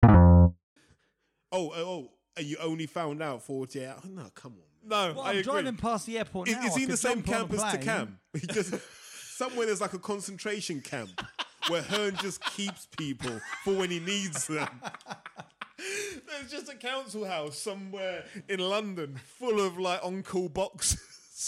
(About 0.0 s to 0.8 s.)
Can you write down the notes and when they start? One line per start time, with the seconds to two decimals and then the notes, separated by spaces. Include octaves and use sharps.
0.03 A#2
0.08 G#2
0.14 F2